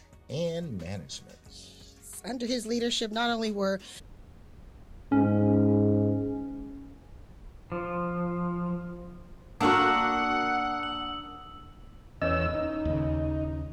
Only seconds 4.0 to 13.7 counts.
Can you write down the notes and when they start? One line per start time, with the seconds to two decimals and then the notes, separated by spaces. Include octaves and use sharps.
5.12 G#2 C#4
7.72 F3
9.61 A#3 D4 F#4 A#4 F#5 D#6 E6 F#7
10.83 F#7
12.22 E2 C#4 C#5 D#5 E6
12.54 D#4
12.85 D#2 C#3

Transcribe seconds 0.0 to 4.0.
and management. Under his leadership, not only were